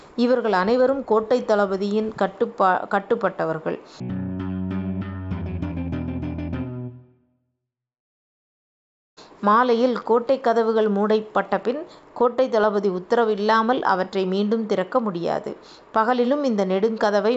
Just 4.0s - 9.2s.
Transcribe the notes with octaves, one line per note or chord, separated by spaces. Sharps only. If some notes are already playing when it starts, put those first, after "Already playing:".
Already playing: B2 F#3
F#2
F#2
F#2 G3
F#2
E2 G3
F#3
E2 D4
C4
B2 D4
C4
E2 D4
D4
B2 C4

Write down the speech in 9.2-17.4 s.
மாலையில் கோட்டைக் கதவுகள் மூடப்பட்டபின் கோட்டைத் தளபதி உத்தரவில்லாமல் அவற்றை மீண்டும் திறக்க முடியாது. பகலிலும் இந்த நெடுங்கதவை